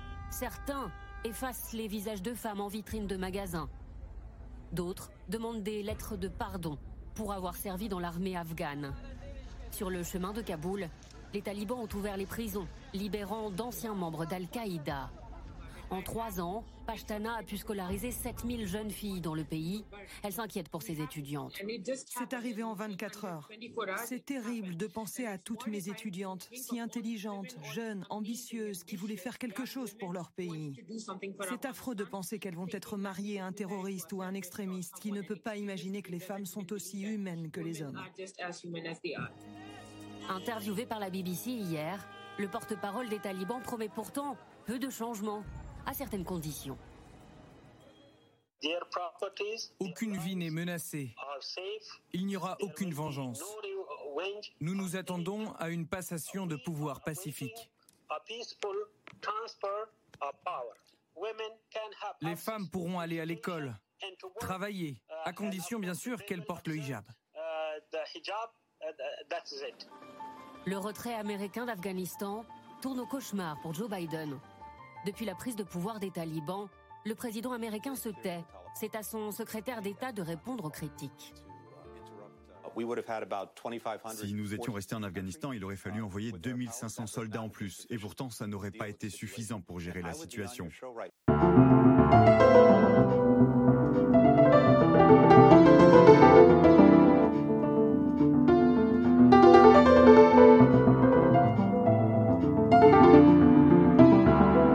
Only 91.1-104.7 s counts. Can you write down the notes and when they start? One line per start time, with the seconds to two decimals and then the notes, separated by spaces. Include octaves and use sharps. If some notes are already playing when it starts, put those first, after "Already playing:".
91.28 D2
91.42 F3
91.56 C3
91.70 C3
91.84 C3
91.98 D2
92.12 A2 F5
92.27 A2 E5
92.40 B3 C5
92.55 B3 B4
92.69 G3
92.83 G3
92.97 C2
93.11 B3
93.25 B2
93.40 C2
93.54 B2
93.67 C2
93.82 D3
93.96 B3
94.09 E2 E5
94.24 D3 F5
94.38 D3 E5
94.45 C5
94.52 E2 D5
94.67 C2
94.81 E3
94.94 E3 G4
95.09 C3 A4
95.23 E3
95.30 G4
95.36 C2
95.50 F3 E4
95.65 D3 C5
95.79 F3 C5
95.93 F3 B4
96.07 D3 A4
96.22 F2 G4
96.35 B3 F4
96.49 E3 F4
96.63 B3 E4
96.78 G3 D4
96.92 E3
97.07 E3
97.20 A3
97.35 D3
97.48 A3
97.63 D3 D4
97.76 A3
97.92 F2
98.05 E2
98.20 D3
98.33 E2
98.48 E2 F4
98.61 E2
98.76 A3
98.90 E2
99.04 E2
99.18 B2
99.32 B2 G4
99.42 B3 F4
99.54 G4
99.60 E2 A4
99.74 E2 D5
99.86 C5
99.89 B3
99.96 C5
100.03 E2 A4
100.16 E2 A4
100.32 E2
100.37 B4
100.46 E2
100.60 C2
100.73 C2
100.87 C2
101.02 C3 C5
101.12 E3 B4
101.22 C5
101.30 C2 F5
101.43 A2
101.58 G3
101.72 B3
101.86 A2 E5
102.01 A2
102.15 A2
102.28 F2
102.43 D3
102.57 A3
102.71 F2 F5
102.82 D3 A4
102.92 G4
103.00 F2 F4
103.13 D3 D4
103.27 F3
103.41 E2
103.56 D3
103.70 F3
103.84 E2
103.99 C3 E4
104.12 G3
104.26 D2
104.40 G3
104.55 B3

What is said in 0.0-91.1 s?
certains effacent les visages de femmes en vitrine de magasins. D'autres demandent des lettres de pardon pour avoir servi dans l'armée afghane. Sur le chemin de Kaboul, les talibans ont ouvert les prisons, libérant d'anciens membres d'Al-Qaïda. En trois ans, Pashtana a pu scolariser 7000 jeunes filles dans le pays. Elle s'inquiète pour ses étudiantes. C'est arrivé en 24 heures. C'est terrible de penser à toutes mes étudiantes, si intelligentes, jeunes, ambitieuses, qui voulaient faire quelque chose pour leur pays. C'est affreux de penser qu'elles vont être mariées à un terroriste ou à un extrémiste qui ne peut pas imaginer que les femmes sont aussi humaines que les hommes. Interviewé par la BBC hier, le porte-parole des talibans promet pourtant peu de changements à certaines conditions. Aucune vie n'est menacée. Il n'y aura aucune vengeance. Nous nous attendons à une passation de pouvoir pacifique. Les femmes pourront aller à l'école, travailler, à condition bien sûr qu'elles portent le hijab. Le retrait américain d'Afghanistan tourne au cauchemar pour Joe Biden. Depuis la prise de pouvoir des talibans, le président américain se tait. C'est à son secrétaire d'État de répondre aux critiques. Si nous étions restés en Afghanistan, il aurait fallu envoyer 2500 soldats en plus. Et pourtant, ça n'aurait pas été suffisant pour gérer la situation.